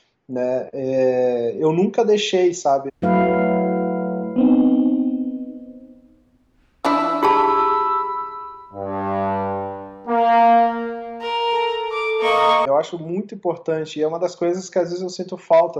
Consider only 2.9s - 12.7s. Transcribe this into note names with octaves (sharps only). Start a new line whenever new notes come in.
F#3 A3 E4 B4 F5
B3 C4 D#4
F3 D4 E4 E6
G4 G#4 A5 B5
G2
A#3
A#4
A4
D6
A#3 D#5 C#6